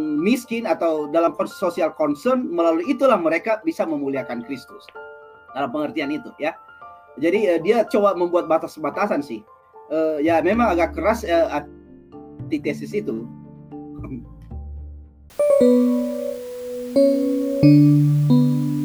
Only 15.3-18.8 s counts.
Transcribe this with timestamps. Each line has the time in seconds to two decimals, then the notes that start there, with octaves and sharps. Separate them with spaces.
15.39 D5
15.50 C#5
15.61 B3 B4
16.96 C#4 C#5
17.63 D3 D4
18.30 B3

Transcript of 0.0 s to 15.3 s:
miskin atau dalam social concern melalui itulah mereka bisa memuliakan Kristus. Dalam pengertian itu ya. Jadi uh, dia coba membuat batas-batasan sih. Uh, ya memang agak keras uh, antitesis itu.